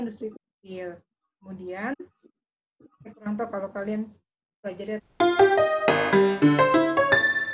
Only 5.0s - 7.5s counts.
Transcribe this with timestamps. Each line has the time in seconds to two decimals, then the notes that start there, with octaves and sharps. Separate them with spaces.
5.20 F4
5.39 G4
5.57 D#5
5.88 G#1
6.13 G3
6.42 D3
6.59 C5
6.74 E4
6.97 C#5
7.12 A6